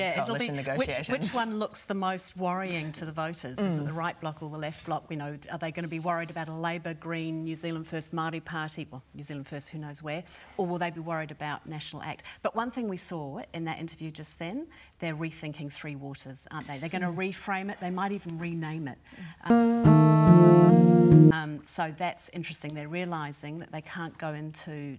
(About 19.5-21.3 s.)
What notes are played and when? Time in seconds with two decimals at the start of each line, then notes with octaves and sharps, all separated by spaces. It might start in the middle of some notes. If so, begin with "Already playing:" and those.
Already playing: A#3
19.84 D#3 A3
20.27 F3
20.69 A#3
21.12 D#3